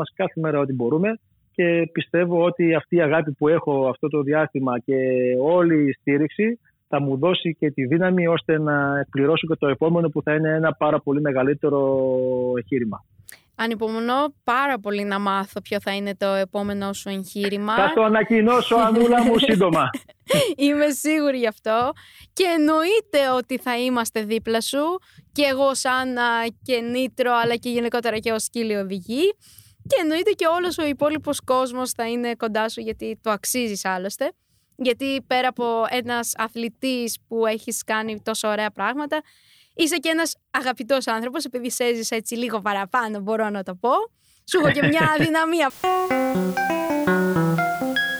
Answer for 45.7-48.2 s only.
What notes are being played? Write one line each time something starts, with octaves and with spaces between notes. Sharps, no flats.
F#4
C4
F#3
G5
E4
D4
F#3
E3
F5
C4
G#6